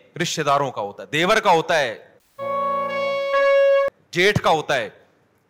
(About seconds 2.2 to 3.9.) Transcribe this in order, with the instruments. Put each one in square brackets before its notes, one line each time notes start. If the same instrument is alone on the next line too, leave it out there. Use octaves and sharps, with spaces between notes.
[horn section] A#2 F3 C#5
C#5
C#5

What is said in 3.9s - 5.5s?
جیٹھ کا ہوتا ہے